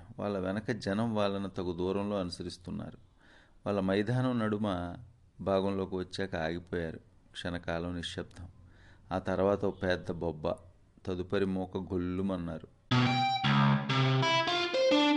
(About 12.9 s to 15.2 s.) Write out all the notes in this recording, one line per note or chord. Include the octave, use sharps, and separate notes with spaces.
B2
G5
C#2
C3
E4
F4
C5
D4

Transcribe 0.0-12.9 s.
వాళ్ళ వెనక జనం వాళ్ళను తగు దూరంలో అనుసరిస్తున్నారు. వాళ్ళ మైదానం నడుమ భాగంలోకి వచ్చాక ఆగిపోయారు. క్షణకాలం నిశ్శబ్దం. ఆ తర్వాత ఓ పెద్ద బొబ్బ తదుపరి మూక గొల్లుమన్నారు.